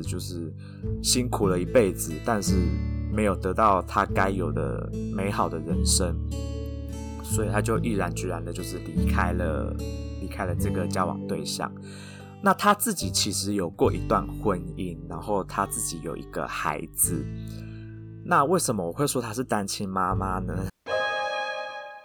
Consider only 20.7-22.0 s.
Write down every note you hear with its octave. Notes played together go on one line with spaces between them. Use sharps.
C5 D5 D#5 G#5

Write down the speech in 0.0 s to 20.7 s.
就是辛苦了一辈子，但是没有得到她该有的美好的人生，所以他就毅然决然的，就是离开了。离开了这个交往对象，那他自己其实有过一段婚姻，然后他自己有一个孩子。那为什么我会说他是单亲妈妈呢？